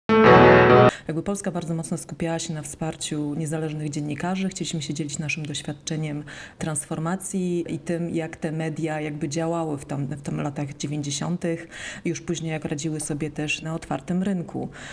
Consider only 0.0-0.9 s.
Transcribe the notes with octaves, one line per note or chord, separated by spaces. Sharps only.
A3
E2 B2 F#3
B2 G#3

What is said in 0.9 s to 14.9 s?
Jakby Polska bardzo mocno skupiała się na wsparciu niezależnych dziennikarzy. Chcieliśmy się dzielić naszym doświadczeniem transformacji i tym, jak te media jakby działały w tam, w tam latach 90., już później jak radziły sobie też na otwartym rynku.